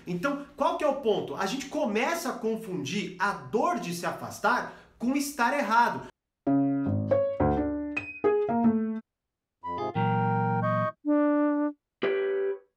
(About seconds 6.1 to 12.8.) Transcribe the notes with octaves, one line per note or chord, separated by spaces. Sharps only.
C#3
G#1
C#5
D2
D4
D#7
G#4
A#3
A3
F2 B5
G#2 C3 F4 G#4
A#2 E3 F#3 A#4 G5
D#5 C#6 G6
D4
G4 B4 C#5